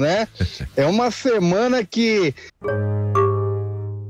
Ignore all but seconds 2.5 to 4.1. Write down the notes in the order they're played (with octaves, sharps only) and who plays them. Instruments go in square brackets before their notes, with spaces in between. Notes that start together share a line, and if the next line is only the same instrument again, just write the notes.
[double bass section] G#2 [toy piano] G#4 C#5
[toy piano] G4 D6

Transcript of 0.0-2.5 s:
né? É uma semana que,